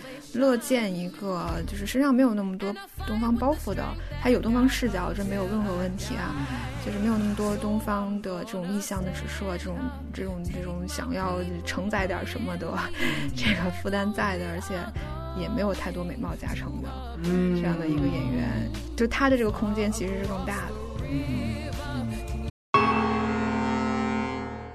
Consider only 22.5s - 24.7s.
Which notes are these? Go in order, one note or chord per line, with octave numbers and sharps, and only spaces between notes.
D#1 C3 A3 G#4 C#6 E7